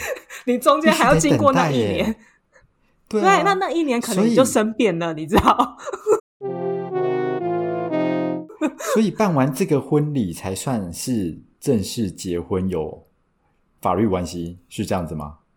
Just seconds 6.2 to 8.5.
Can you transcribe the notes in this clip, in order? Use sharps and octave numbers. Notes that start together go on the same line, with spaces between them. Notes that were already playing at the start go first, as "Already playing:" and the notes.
C3 F3 G4
C3 D#3 F#4
A2 E3 F4
C3 F3 D#4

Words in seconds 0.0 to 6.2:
你中间还要经过那一年，对啊对，那那一年可能你就生变了，你知道？